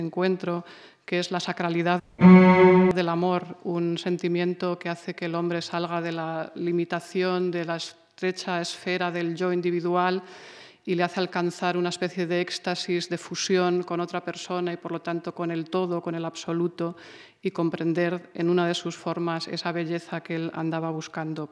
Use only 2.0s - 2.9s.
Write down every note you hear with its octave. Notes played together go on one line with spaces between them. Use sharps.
F#3